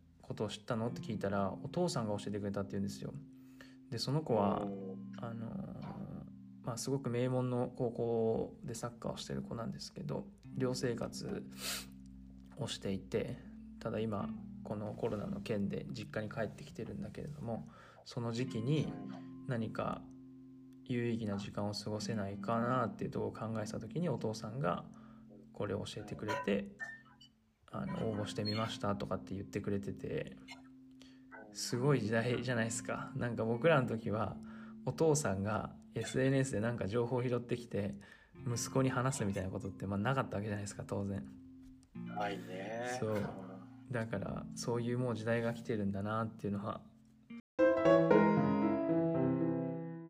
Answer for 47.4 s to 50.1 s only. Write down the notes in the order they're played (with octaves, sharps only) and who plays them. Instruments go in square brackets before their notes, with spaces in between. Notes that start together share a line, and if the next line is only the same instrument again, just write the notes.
[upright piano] E4 C5
E5
E3 C#5
G#3 A#4
C#3
E4
E3
C3
E3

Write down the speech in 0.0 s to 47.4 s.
うことを知ったの？って聞いたらお父さんが教えてくれたって言うんですよ。でその子はあのまあ、すごく名門の高校でサッカーをしてる子なんですけど寮生活をしていてただ今このコロナの件で実家に帰ってきてるんだけれどもその時期に何か有意義な時間を過ごせないかなっていうとこを考えた時にお父さんがこれを教えてくれてあの応募してみましたとかって言ってくれててすごい時代じゃないですか。なんか僕らの時は お父さんが SNS でなんか情報を拾ってきて 息子に話すみたいなことってまあなかったわけじゃないですか当然。ないね。そう。んだからそういうもう時代が来てるんだなっていうのは